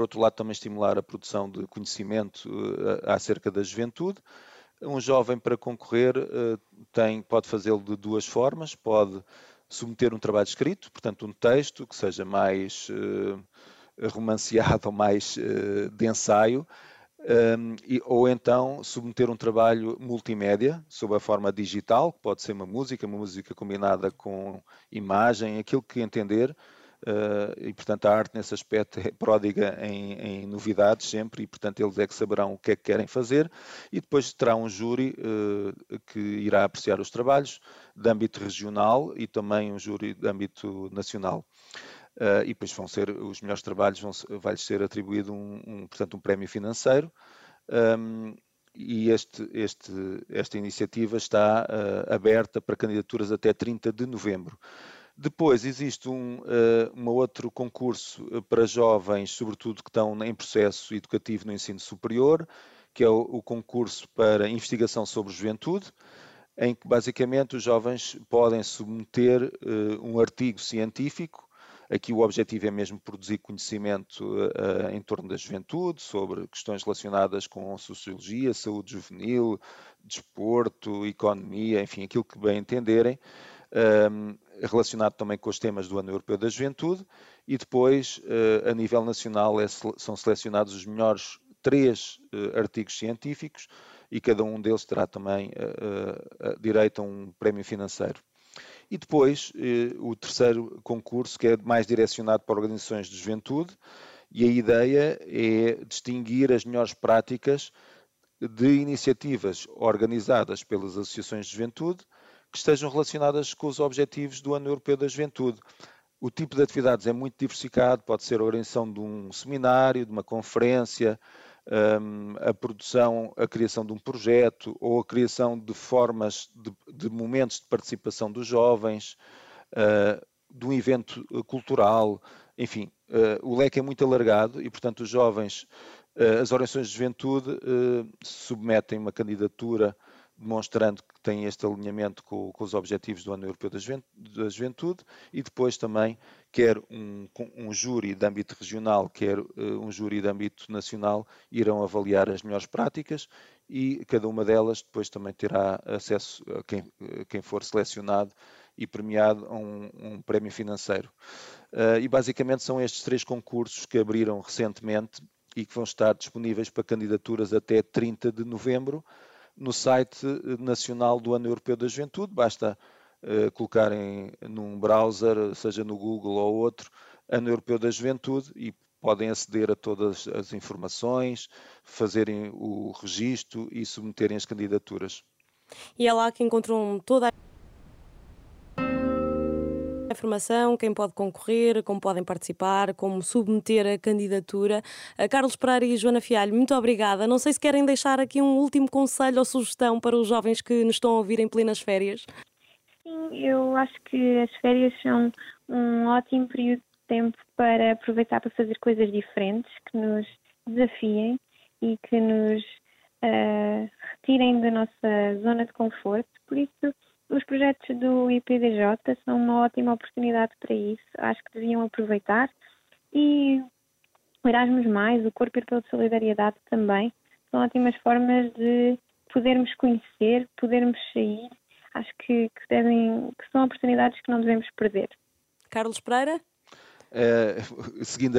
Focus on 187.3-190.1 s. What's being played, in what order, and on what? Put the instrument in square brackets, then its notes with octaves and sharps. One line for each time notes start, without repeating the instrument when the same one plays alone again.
[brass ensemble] D#2 [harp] C4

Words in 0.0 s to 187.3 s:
outro lado também estimular a produção de conhecimento acerca da juventude. Um jovem para concorrer tem, pode fazê-lo de duas formas, pode submeter um trabalho escrito, portanto, um texto que seja mais uh, romanceado ou mais uh, de ensaio, um, ehm, e, ou então submeter um trabalho multimédia, sob a forma digital, que pode ser uma música, uma música combinada com imagem, aquilo que entender, Uh, e portanto a arte nesse aspecto é pródiga em, em, novidades sempre e portanto eles é que saberão o que é que querem fazer e depois terá um júri uh, que irá apreciar os trabalhos de âmbito regional e também um júri de âmbito nacional. Uh, e depois vão ser os melhores trabalhos vão vai-lhes ser atribuído um, um, portanto um prémio financeiro um, e este, este, esta iniciativa está aberta para candidaturas até 30 de novembro. Depois existe um, uh, um outro concurso eh, para jovens, sobretudo que estão em processo educativo no ensino superior, que é o, o concurso para investigação sobre juventude, em que basicamente os jovens podem submeter uh, um artigo científico. Aqui o objetivo é mesmo produzir conhecimento uh, em torno da juventude, sobre questões relacionadas com sociologia, saúde juvenil, desporto, economia, enfim, aquilo que bem entenderem um, relacionado também com os temas do Ano Europeu da Juventude, e depois, uh, a nível nacional, é, são selecionados os melhores três uh, artigos científicos e cada um deles terá também uh, direito a um prémio financeiro. E depois, o terceiro concurso, que é mais direcionado para organizações de juventude, e a ideia é distinguir as melhores práticas de iniciativas organizadas pelas associações de juventude que estejam relacionadas com os objetivos do Ano Europeu da Juventude. O tipo de atividades é muito diversificado, pode ser a organização de um seminário, de uma conferência, um, a produção, a criação de um projeto ou a criação de formas, de, de momentos de participação dos jovens, uh, de um evento cultural, enfim, uh, o leque é muito alargado e, portanto, os jovens, as organizações de juventude submetem uma candidatura demonstrando que tem este alinhamento com, com, os objetivos do Ano Europeu da Juventude, e depois também quer um, um júri de âmbito regional, quer uh, um júri de âmbito nacional, irão avaliar as melhores práticas e cada uma delas depois também terá acesso a quem, quem for selecionado e premiado a um, um prémio financeiro. Uh, e basicamente são estes três concursos que abriram recentemente e que vão estar disponíveis para candidaturas até 30 de novembro no site nacional do Ano Europeu da Juventude. Basta uh, colocarem num browser, seja no Google ou outro, Ano Europeu da Juventude e podem aceder a todas as informações, fazerem o registro e submeterem as candidaturas. E é lá que encontram toda a